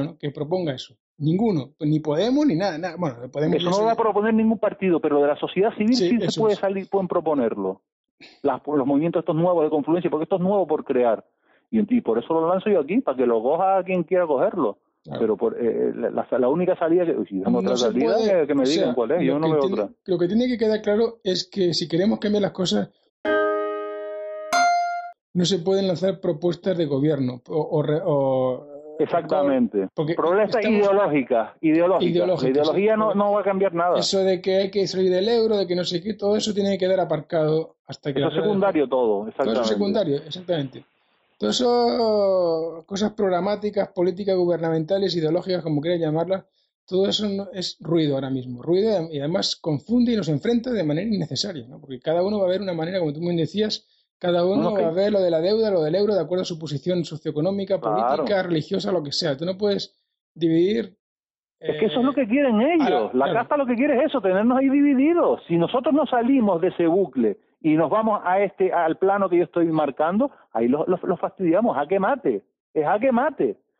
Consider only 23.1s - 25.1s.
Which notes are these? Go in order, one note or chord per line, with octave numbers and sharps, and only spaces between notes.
D#4 G#4 G6
F5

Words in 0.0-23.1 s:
¿no? Que proponga eso. Ninguno. Pues ni Podemos ni nada. nada. Bueno, Podemos. Eso no lo va a proponer ningún partido, pero de la sociedad civil Sí, sí, se puede es. salir, pueden proponerlo. Las- los movimientos estos nuevos de confluencia, porque esto es nuevo por crear. Y, y por eso lo lanzo yo aquí, para que lo coja quien quiera cogerlo. Claro. Pero por, eh, la, la- la única salida que, si damos No otra se salida, puede- que, que me o sea, digan cuál es, yo no veo tiene- otra. Lo que tiene que quedar claro es que si queremos cambiar las cosas,